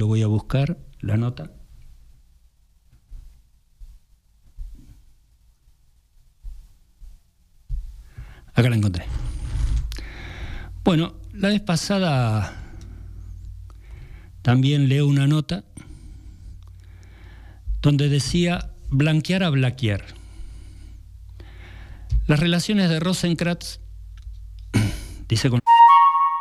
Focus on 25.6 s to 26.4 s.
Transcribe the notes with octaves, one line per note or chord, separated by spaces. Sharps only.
A#5
C#6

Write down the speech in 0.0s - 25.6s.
lo voy a buscar, la nota. Acá la encontré. Bueno, la vez pasada también leo una nota donde decía blanquear a Blaquier. Las relaciones de Rosenkrantz, dice con